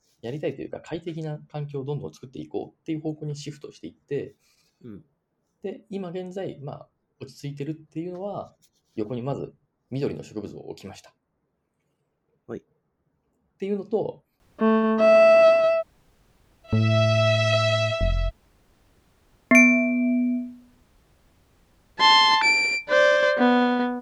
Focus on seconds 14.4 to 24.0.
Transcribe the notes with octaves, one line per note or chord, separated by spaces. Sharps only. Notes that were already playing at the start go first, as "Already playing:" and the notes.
A3
E5
A2 E5
F1
B3 D7
A5 C6
D7
C5 D5
B3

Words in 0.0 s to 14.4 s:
やりたいというか、快適な環境をどんどん作っていこうっていう方向にシフトしていって、うん。で、今現在、まあ、落ち着いてるっていうのは、横にまず緑の植物を置きました。はいっていうのと、